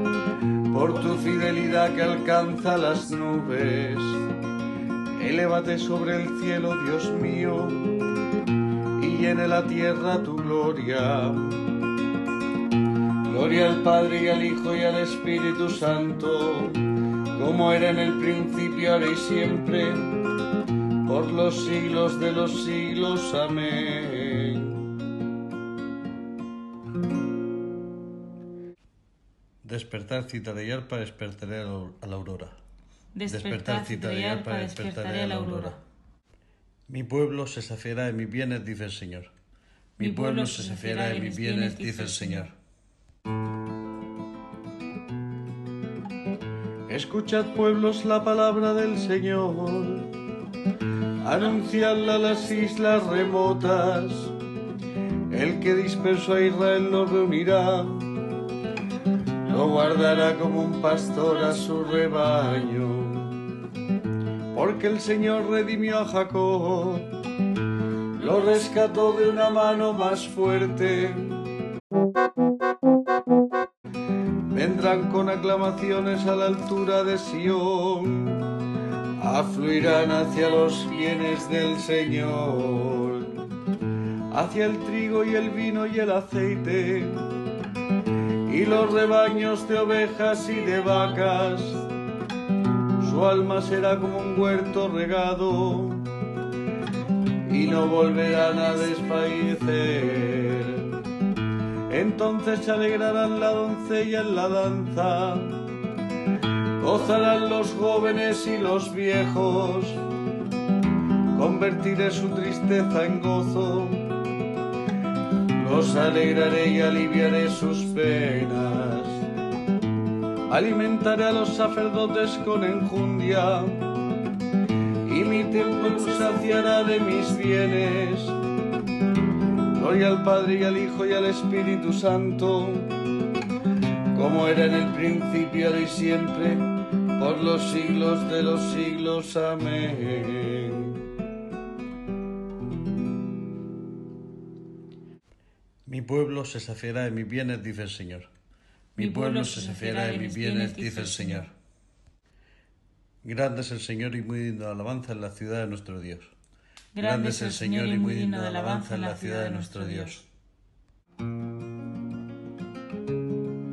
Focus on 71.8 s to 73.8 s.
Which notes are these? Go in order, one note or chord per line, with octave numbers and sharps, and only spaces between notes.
E3 G3
B3 F#4 C5
E3 B3
B3 F#4 C5
E3 C4
B3 F#4 C5
E3 B3
B3 F#4 C5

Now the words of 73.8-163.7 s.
vendrán con aclamaciones a la altura de Sión afluirán hacia los bienes del Señor, hacia el trigo y el vino y el aceite, y los rebaños de ovejas y de vacas. Su alma será como un huerto regado, y no volverán a desfallecer. Entonces se alegrarán la doncella en la danza gozarán los jóvenes y los viejos, convertiré su tristeza en gozo, los alegraré y aliviaré sus penas, alimentaré a los sacerdotes con enjundia, y mi templo saciará de mis bienes. Gloria al Padre y al Hijo y al Espíritu Santo, como era en el principio y siempre por los siglos de los siglos. Amén. Mi pueblo se saciará de mis bienes, dice el Señor. Mi pueblo se saciará de mis bienes, dice el Señor. Grande es el Señor y muy digno de alabanza en la ciudad de nuestro Dios. Grande es el Señor y muy digno de alabanza en la ciudad de nuestro Dios.